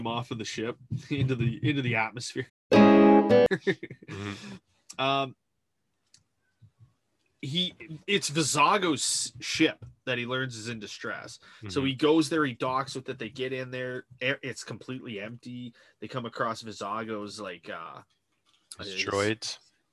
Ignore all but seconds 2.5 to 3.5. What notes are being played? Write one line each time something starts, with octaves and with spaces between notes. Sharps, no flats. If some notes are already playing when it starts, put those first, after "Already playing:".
G#3 C#4 E4 G#4 C5
G3 B3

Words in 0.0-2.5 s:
him off of the ship into the into the atmosphere.